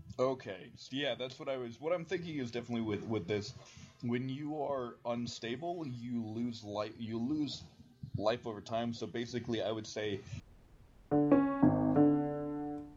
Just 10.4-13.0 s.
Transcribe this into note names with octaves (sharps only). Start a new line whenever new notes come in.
D3
C#4
G#1
D3